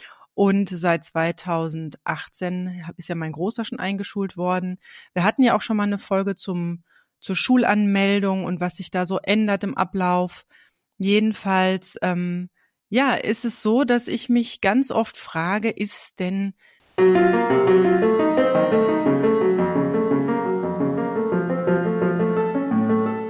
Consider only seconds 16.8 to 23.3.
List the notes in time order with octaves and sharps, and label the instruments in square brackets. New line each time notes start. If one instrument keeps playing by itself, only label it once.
[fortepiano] F#3
F4
A#3
C3
F#3
F4
A3
D#4
C4
D#3
A3
D#4
C#3
A3
F#3
F2
C#3
A3
C#3
A#3
F#3
F2
C#3
A#3
A3
F3
C4
F3
A3
F3
A3
A4
C#4
A2
A3
A4